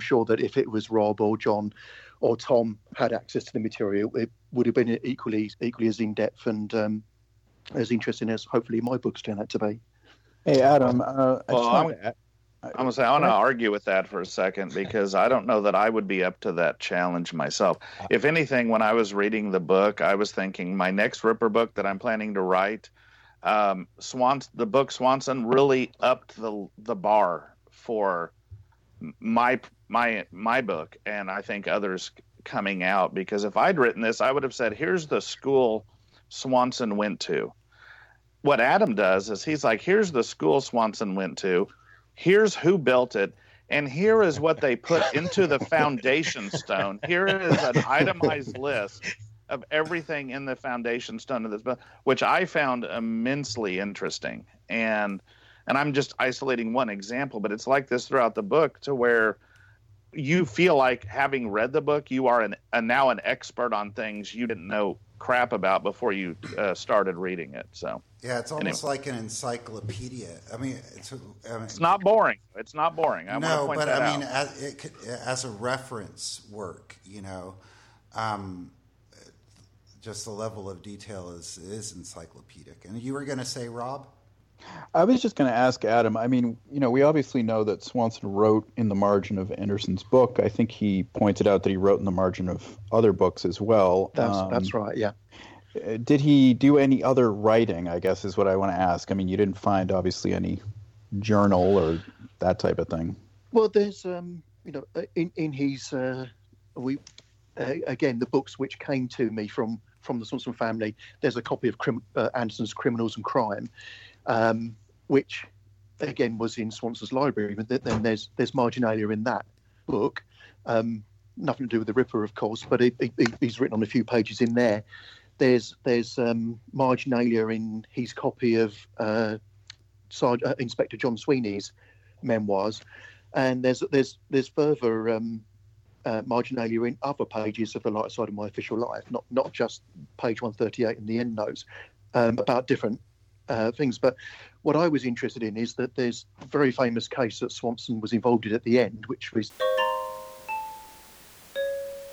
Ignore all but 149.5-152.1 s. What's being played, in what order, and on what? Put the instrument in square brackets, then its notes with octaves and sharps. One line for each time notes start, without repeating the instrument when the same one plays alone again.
[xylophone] C5 D#5 C#6
A#5 C6 A6
A5
C#5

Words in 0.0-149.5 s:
sure that if it was Rob or John or Tom had access to the material, it would have been equally equally as in depth and um, as interesting as hopefully my books turn out to be. Hey Adam, uh, well, I'm, I'm gonna say I want to argue with that for a second because I don't know that I would be up to that challenge myself. If anything, when I was reading the book, I was thinking my next Ripper book that I'm planning to write, um, Swans, the book Swanson really upped the the bar for my my my book, and I think others coming out because if I'd written this, I would have said, "Here's the school Swanson went to." What Adam does is he's like, "Here's the school Swanson went to." here's who built it and here is what they put into the foundation stone here is an itemized list of everything in the foundation stone of this book which i found immensely interesting and and i'm just isolating one example but it's like this throughout the book to where you feel like having read the book you are an, a, now an expert on things you didn't know crap about before you uh, started reading it so yeah, it's almost anyway. like an encyclopedia. I mean, it's, I mean, it's not boring. It's not boring. I no, but I mean, as, it could, as, a reference work, you know, um, just the level of detail is is encyclopedic. And you were going to say, Rob? I was just going to ask Adam. I mean, you know, we obviously know that Swanson wrote in the margin of Anderson's book. I think he pointed out that he wrote in the margin of other books as well. That's um, that's right. Yeah. Uh, did he do any other writing? I guess is what I want to ask. I mean, you didn't find obviously any journal or that type of thing. Well, there's um, you know, uh, in in his uh, we uh, again the books which came to me from from the Swanson family. There's a copy of Crim- uh, Anderson's Criminals and Crime, um, which again was in Swanson's library. But then there's there's marginalia in that book. Um, nothing to do with the Ripper, of course, but he, he, he's written on a few pages in there there's there's um, marginalia in his copy of uh, uh, Inspector John Sweeney's memoirs, and there's there's there's further um, uh, marginalia in other pages of the light side of my official life, not not just page 138 in the end notes, um, about different uh, things. But what I was interested in is that there's a very famous case that Swanson was involved in at the end, which was